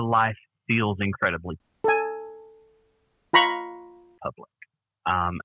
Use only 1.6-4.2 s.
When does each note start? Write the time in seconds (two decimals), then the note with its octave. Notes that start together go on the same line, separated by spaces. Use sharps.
1.84 A4 G#5
3.33 F4 A#5 B5 C#6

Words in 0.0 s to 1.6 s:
life feels incredibly